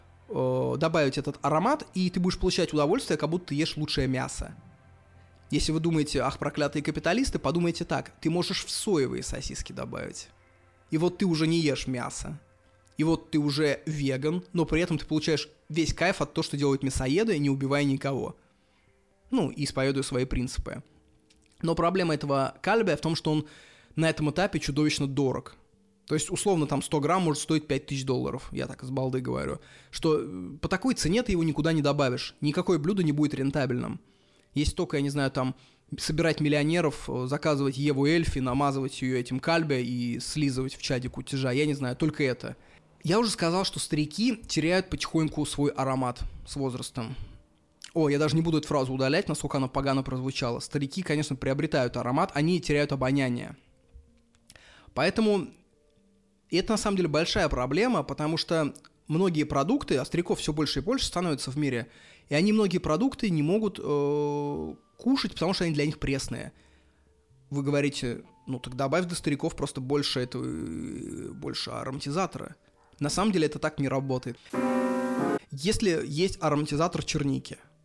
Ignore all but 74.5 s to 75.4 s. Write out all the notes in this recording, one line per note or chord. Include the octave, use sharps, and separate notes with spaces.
B2 G3 C4 G4
D3 F3 G#3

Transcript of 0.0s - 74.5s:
э, добавить этот аромат, и ты будешь получать удовольствие, как будто ты ешь лучшее мясо. Если вы думаете, ах, проклятые капиталисты, подумайте так, ты можешь в соевые сосиски добавить. И вот ты уже не ешь мясо и вот ты уже веган, но при этом ты получаешь весь кайф от того, что делают мясоеды, не убивая никого. Ну, и исповедуя свои принципы. Но проблема этого кальбия в том, что он на этом этапе чудовищно дорог. То есть, условно, там 100 грамм может стоить 5000 долларов, я так из балды говорю. Что э, по такой цене ты его никуда не добавишь. Никакое блюдо не будет рентабельным. Есть только, я не знаю, там собирать миллионеров, э, заказывать Еву Эльфи, намазывать ее этим кальбе и слизывать в чаде кутежа. Я не знаю, только это. Я уже сказал, что старики теряют потихоньку свой аромат с возрастом. О, я даже не буду эту фразу удалять, насколько она погано прозвучала. Старики, конечно, приобретают аромат, они теряют обоняние. Поэтому это на самом деле большая проблема, потому что многие продукты, стариков все больше и больше становится в мире, и они многие продукты не могут э, кушать, потому что они для них пресные. Вы говорите, ну так добавь до стариков просто больше этого, э, больше ароматизатора. На самом деле это так не работает.